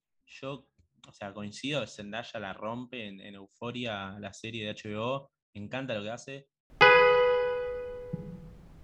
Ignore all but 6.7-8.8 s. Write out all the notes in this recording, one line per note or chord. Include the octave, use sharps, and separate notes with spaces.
G#4 B4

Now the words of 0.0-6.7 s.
yo o sea, coincido, Zendaya la rompe en, Euforia, la serie de HBO, me encanta lo que hace,